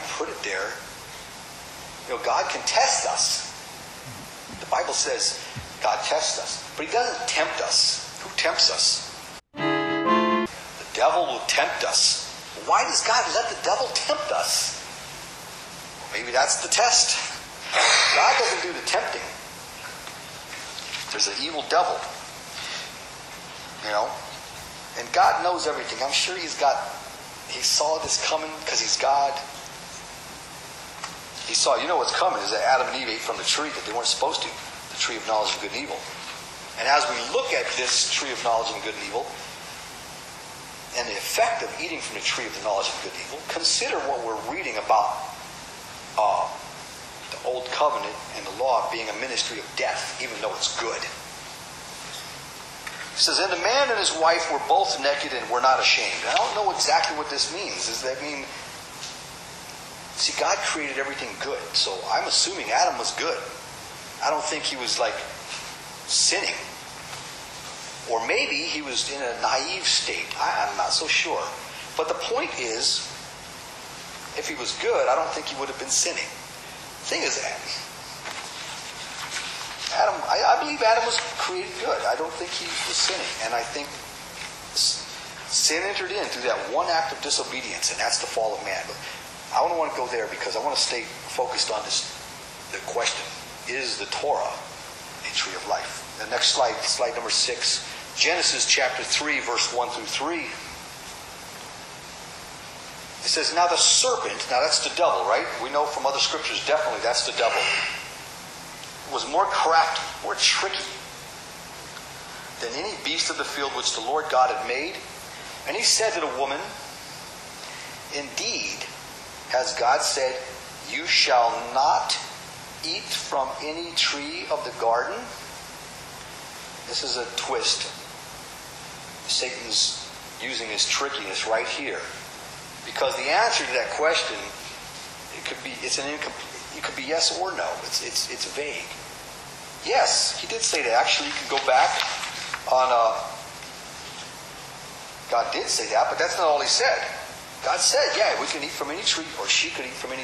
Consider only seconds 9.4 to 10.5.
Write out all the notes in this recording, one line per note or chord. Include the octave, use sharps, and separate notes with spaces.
D3 E4 G#4
A3 F4 C5